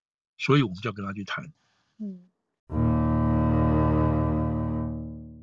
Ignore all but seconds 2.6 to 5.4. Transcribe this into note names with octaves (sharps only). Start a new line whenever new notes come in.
D#2 A#2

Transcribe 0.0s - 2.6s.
所以我们就要跟他去谈。嗯，